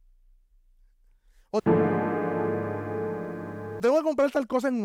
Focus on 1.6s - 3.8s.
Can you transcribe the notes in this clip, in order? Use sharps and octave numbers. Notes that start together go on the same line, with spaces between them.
G#2 D3 E3 F3 A3 A#3